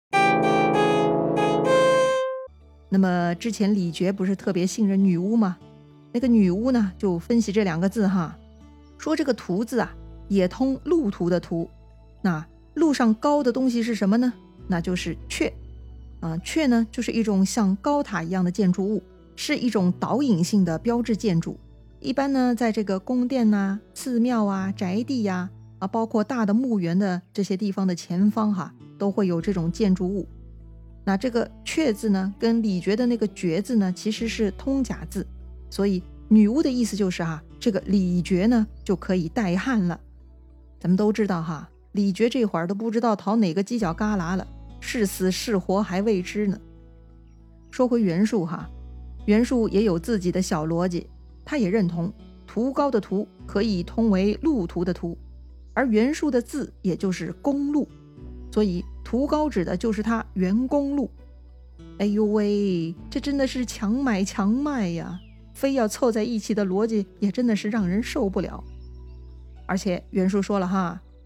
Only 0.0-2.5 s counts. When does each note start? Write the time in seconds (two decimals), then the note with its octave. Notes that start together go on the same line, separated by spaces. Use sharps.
0.13 D2 C#3 E3 A3 G4
0.43 G4
0.75 G#4
1.37 G#4
1.67 C5